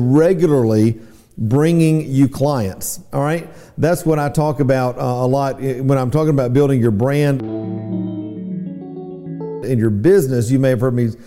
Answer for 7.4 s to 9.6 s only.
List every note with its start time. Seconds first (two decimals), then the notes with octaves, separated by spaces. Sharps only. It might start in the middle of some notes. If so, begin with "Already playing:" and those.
Already playing: A2
7.48 E4
7.63 F#3
7.78 F#3
7.92 D#4
8.07 D#4
8.22 A3
8.37 F#3
8.52 E3
8.66 C#4
8.81 F#4
8.96 F#4
9.11 C#4
9.26 E3
9.40 A4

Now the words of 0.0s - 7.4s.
regularly bringing you clients. All right. That's what I talk about uh, a lot when I'm talking about building your brand